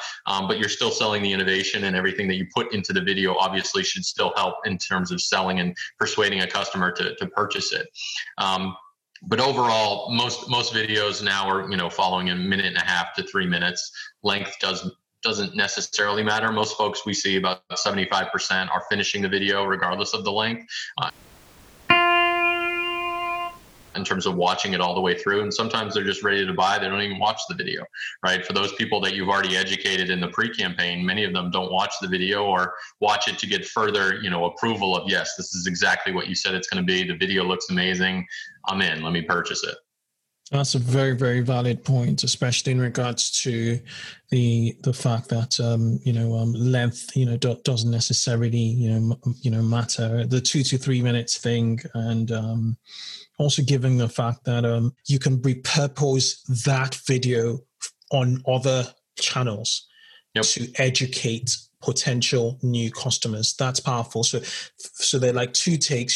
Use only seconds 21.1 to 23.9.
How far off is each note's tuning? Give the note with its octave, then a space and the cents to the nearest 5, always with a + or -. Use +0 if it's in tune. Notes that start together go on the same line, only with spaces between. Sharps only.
F4 -10